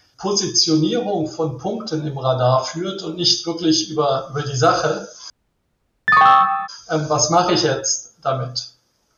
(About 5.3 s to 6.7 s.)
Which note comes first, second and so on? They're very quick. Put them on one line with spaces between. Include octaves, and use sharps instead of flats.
A6 D#6 C#6 G5 E6